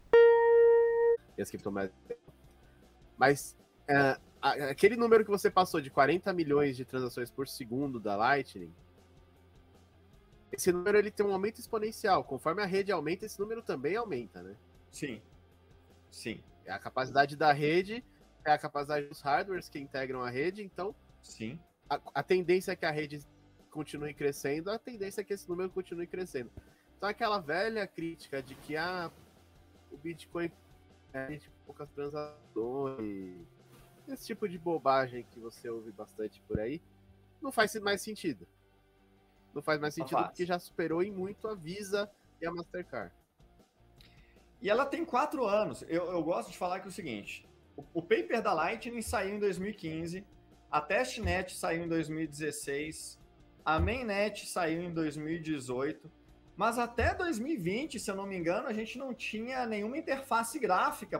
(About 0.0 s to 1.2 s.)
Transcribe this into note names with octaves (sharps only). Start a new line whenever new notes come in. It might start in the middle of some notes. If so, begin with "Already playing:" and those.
A#4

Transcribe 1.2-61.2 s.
e as criptomoedas. Mas é, aquele número que você passou de 40 milhões de transações por segundo da Lightning, esse número ele tem um aumento exponencial. Conforme a rede aumenta, esse número também aumenta, né? Sim. Sim. É a capacidade da rede, é a capacidade dos hardwares que integram a rede, então. Sim. A, a tendência é que a rede continue crescendo, a tendência é que esse número continue crescendo. Então aquela velha crítica de que ah, o Bitcoin é de poucas transações, esse tipo de bobagem que você ouve bastante por aí, não faz mais sentido. Não faz mais sentido faz. porque já superou em muito a Visa e a Mastercard. E ela tem quatro anos. Eu, eu gosto de falar que é o seguinte: o, o paper da Lightning saiu em 2015, a Testnet saiu em 2016, a Mainnet saiu em 2018, mas até 2020, se eu não me engano, a gente não tinha nenhuma interface gráfica